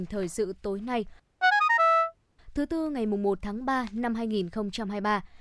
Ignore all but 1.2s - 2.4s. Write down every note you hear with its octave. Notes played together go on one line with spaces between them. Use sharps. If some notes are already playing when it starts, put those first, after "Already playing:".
F#5
G#5
D#6
A#5
E5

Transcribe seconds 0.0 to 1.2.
Thời sự tối nay,